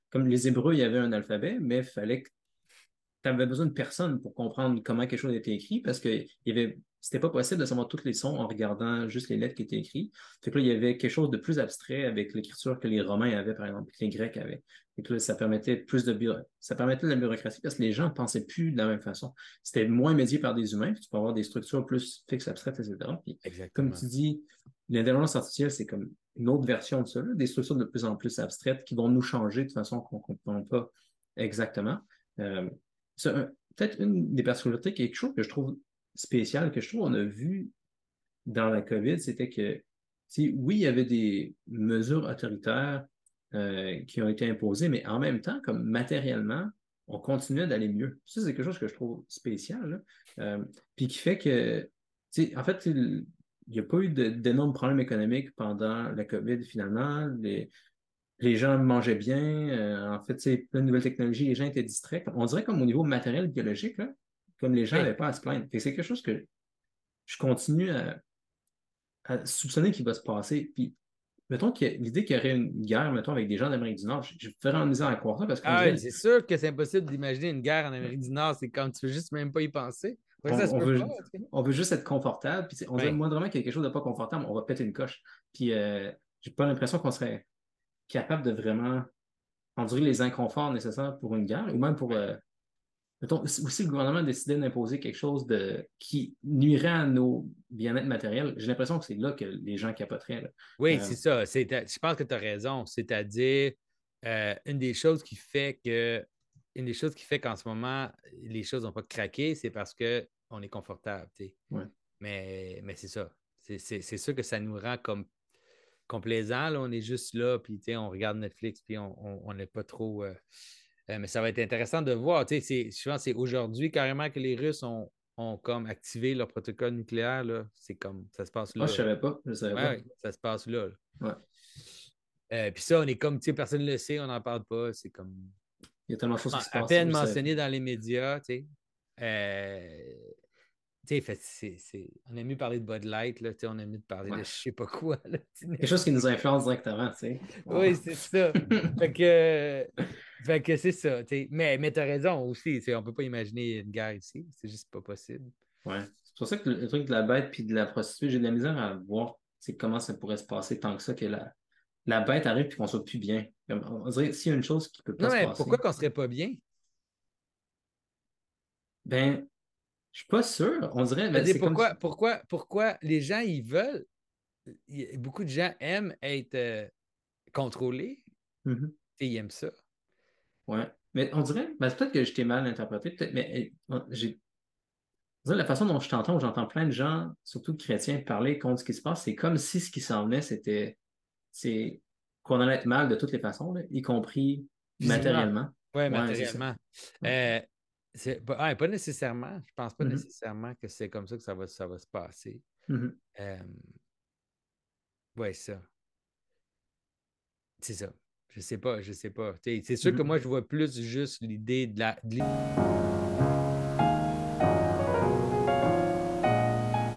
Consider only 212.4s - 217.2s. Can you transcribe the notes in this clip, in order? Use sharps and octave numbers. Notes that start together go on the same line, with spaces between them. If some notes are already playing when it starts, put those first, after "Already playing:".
Already playing: D#2 C#3 G#3 D#5 F#5
G#1 F#2 F3 G#3
C#2 C#3 G#3
D#2 D#3 G#3 F5 G#5
G#1 F#2 F3 G#3 D#5 F#5
C#5
B4
A#4
C#2 B2 F#3 G#4
G#4
C#5 F5
G#1 G#2 F3 C#5 F5
A#1 A#2 G#3 D#5 F#5
G#5